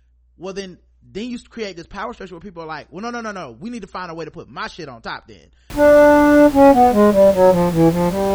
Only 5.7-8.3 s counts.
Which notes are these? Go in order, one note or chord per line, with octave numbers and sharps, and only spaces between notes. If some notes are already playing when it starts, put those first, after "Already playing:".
D4
C#4
B3
G#3
G3
F#3
F3
E3
F3
G3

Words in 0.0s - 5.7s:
well then then you create this power structure where people are like well no no no no. We need to find a way to put my shit on top then.